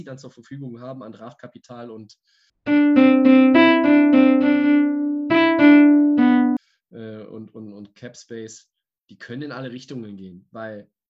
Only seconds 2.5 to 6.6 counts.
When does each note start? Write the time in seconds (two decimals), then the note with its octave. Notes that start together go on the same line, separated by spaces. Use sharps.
2.67 D4
2.96 C4
3.25 C4
3.55 E4
3.84 D4
4.13 C4
4.42 D4
5.30 E4
5.59 D4
6.18 B3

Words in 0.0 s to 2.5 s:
dann zur Verfügung haben an Draftkapital und,